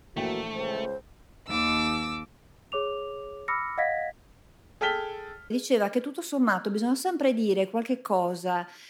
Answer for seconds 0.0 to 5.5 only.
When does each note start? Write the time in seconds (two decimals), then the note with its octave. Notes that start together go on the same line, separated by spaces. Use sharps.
0.17 A#1 E3 A3 A#3 F#4 G5
0.55 C#2 C5
1.48 D#2 D6 E6
2.72 G#4 C#5 D6 F7
3.48 B5 D6 E6 F6 A#6 C#7
3.78 D#5 F5 F#5 G#6 A#6 B6
4.81 G#4 A4 G5 F6 B6 G7